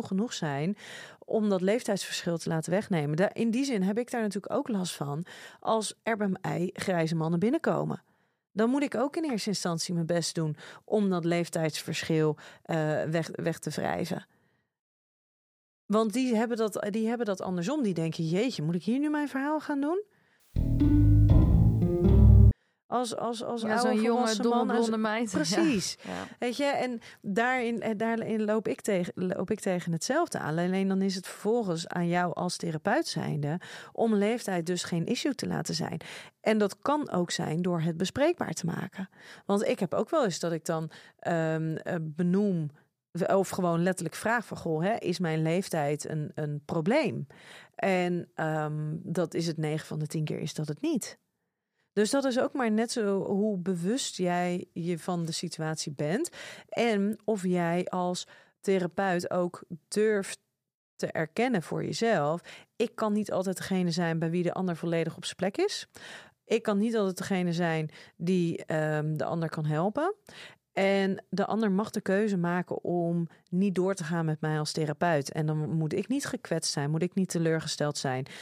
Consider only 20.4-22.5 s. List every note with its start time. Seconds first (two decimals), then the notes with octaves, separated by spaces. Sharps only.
20.56 D#1
20.81 G#1 D4
21.29 E1 B1 F#2 D#3
21.42 A1
21.82 F3
22.04 C2 F2 G#2 G3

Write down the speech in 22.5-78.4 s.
Als, als, als Ja, oude zo'n jonge, domme, man blonde meid. Precies. Ja. Ja. Weet je, en daarin, eh, daarin loop, ik tegen, loop ik tegen hetzelfde aan. Alleen dan is het vervolgens aan jou als therapeut zijnde om leeftijd dus geen issue te laten zijn. En dat kan ook zijn door het bespreekbaar te maken. Want ik heb ook wel eens dat ik dan ehm, eh, benoem of gewoon letterlijk vraag van, goh, hè, is mijn leeftijd een, een probleem? En ehm, dat is het 9 van de 10 keer is dat het niet. Dus dat is ook maar net zo hoe bewust jij je van de situatie bent. En of jij als therapeut ook durft te erkennen voor jezelf. Ik kan niet altijd degene zijn bij wie de ander volledig op zijn plek is. Ik kan niet altijd degene zijn die ehm, de ander kan helpen. En de ander mag de keuze maken om niet door te gaan met mij als therapeut. En dan moet ik niet gekwetst zijn, moet ik niet teleurgesteld zijn.